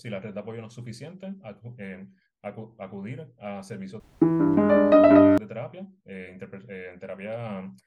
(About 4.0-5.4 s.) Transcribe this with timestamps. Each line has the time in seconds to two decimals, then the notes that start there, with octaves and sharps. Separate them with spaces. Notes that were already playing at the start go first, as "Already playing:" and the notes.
4.21 E3
4.39 G2
4.57 G#3
4.69 D5
4.75 G2
4.92 G2 D#5
5.04 E5
5.10 G2
5.15 D#5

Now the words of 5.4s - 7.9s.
de terapia, eh, eh, terapia